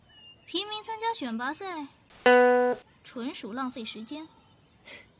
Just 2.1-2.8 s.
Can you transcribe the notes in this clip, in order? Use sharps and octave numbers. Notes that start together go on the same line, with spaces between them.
B3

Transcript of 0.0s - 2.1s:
平民参加选拔赛，